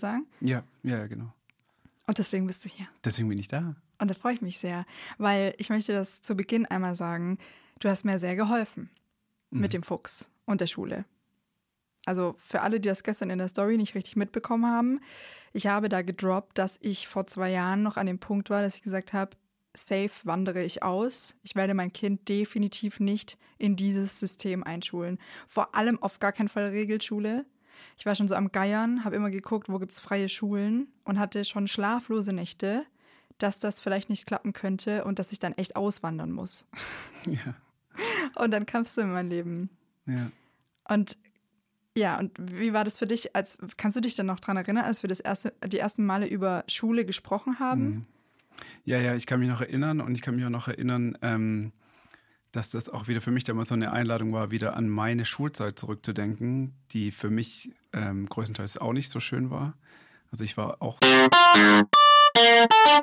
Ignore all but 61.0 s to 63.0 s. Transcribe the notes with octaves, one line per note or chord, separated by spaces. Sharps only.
C3
F4
G#2
D5
A#3
A4
D4